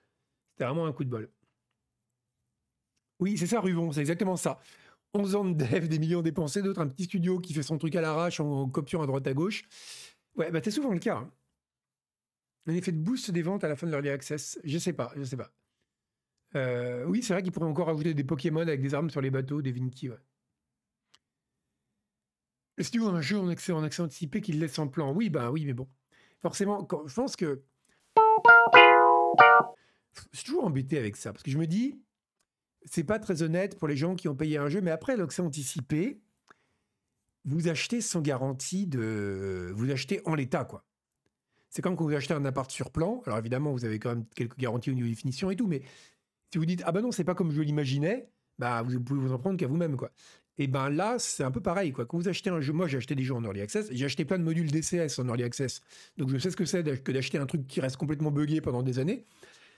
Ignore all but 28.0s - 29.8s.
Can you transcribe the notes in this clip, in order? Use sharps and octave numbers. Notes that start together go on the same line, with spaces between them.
A4
A#4 F5
F4 G#4 B4 F5
A#4 D5 F5 F#5